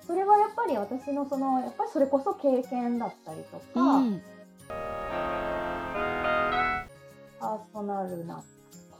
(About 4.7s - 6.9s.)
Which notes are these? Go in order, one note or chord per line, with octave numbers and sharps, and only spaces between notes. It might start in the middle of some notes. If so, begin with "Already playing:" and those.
Already playing: A#2 G3 A#3 C#5 D#5
C#3 F3 A3 C4 D#4
E2 B2 G#3 B3 D#4 D#5 F5
D#5 F5
E5 F#5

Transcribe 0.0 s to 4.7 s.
それはやっぱり私のそのやっぱりそれこそ経験だったりとか、うん。